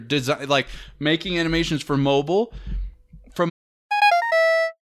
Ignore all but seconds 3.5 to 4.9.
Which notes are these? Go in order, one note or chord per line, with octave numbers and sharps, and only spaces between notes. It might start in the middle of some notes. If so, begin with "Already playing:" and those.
G#5
G#5
F5
A#5
E5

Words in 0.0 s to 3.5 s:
Design like making animations for mobile. From